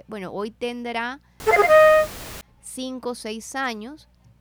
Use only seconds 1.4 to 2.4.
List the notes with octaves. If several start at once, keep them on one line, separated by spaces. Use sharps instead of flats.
A4
F5
G#4
F5
D#5